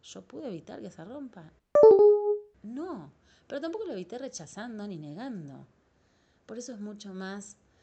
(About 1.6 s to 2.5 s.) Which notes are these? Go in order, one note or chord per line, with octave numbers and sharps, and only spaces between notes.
D5
A4
G4
G#4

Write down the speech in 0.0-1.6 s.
¿Yo pude evitar que se rompa?